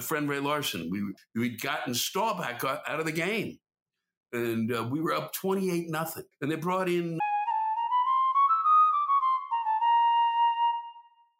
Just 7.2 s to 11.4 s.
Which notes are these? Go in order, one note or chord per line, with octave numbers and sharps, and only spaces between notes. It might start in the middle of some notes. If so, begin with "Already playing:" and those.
Already playing: G#5
A#5
A5
A#5
B5
C6
C#6
E6
D#6
D6
C#6
C6
A#5
A5
A#5